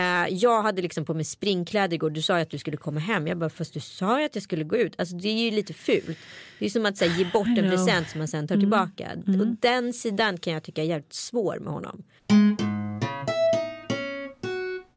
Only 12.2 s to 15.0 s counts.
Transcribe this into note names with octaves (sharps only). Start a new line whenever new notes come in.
G#3
G#2
C#3
E5
D#4
C#4
F#4